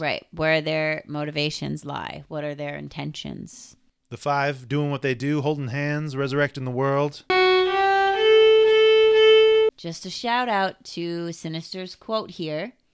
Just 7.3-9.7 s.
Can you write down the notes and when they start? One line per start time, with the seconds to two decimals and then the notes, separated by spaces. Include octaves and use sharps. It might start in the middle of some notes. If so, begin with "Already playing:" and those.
Already playing: F#4
7.68 G4
8.16 A4
8.65 A4
9.13 A4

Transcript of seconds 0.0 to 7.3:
Right. Where their motivations lie. What are their intentions? The five doing what they do, holding hands, resurrecting the world.